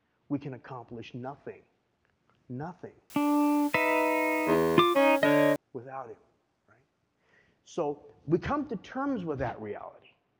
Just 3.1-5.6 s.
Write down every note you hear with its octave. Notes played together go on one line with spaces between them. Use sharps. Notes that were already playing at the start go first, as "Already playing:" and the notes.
D4
D#4 B4 E5
E2
F4 D6
C#4 D#4
D3 C#5 D#5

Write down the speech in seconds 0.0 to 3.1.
we can accomplish nothing. Nothing